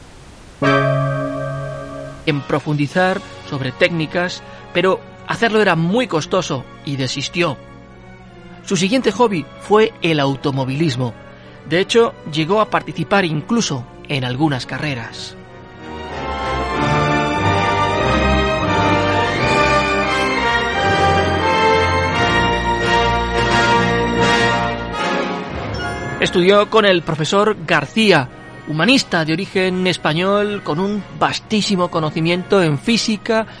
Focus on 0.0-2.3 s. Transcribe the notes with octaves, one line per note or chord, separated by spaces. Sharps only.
C#3 C#5 D#5 E5 D6 G6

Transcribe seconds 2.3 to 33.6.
en profundizar sobre técnicas, pero hacerlo era muy costoso y desistió. Su siguiente hobby fue el automovilismo. De hecho, llegó a participar incluso en algunas carreras. Estudió con el profesor García, humanista de origen español con un vastísimo conocimiento en física,